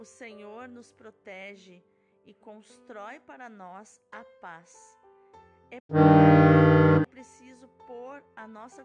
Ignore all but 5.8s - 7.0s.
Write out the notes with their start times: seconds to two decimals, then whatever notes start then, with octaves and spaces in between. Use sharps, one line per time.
5.92 G2 D#3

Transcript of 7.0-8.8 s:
preciso pôr a nossa